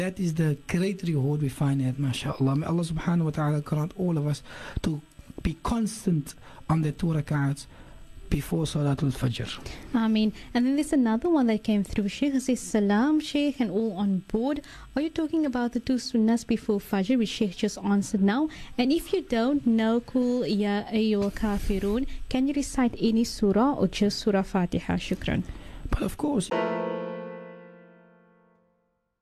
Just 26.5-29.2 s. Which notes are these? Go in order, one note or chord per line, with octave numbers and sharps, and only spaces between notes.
F3 A3 A#3 E4 B4 A#5